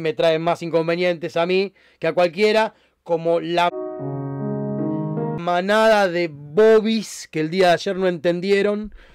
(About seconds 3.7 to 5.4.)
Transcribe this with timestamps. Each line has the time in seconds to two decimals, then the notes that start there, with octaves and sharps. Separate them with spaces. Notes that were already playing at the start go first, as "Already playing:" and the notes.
Already playing: D#4 F#4
3.99 C#3
4.39 G#3
4.78 D#3
5.17 A#3